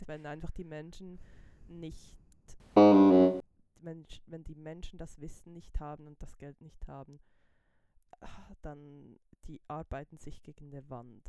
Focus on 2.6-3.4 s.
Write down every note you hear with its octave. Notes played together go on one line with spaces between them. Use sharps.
G#2
G2
F#2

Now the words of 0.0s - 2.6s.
nicht, wenn einfach die Menschen nicht,